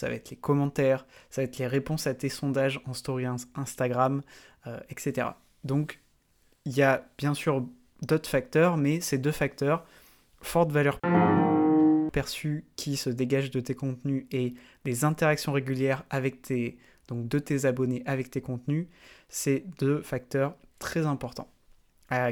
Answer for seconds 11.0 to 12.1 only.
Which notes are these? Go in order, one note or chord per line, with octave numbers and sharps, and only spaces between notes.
F3
G#2
C4
D#3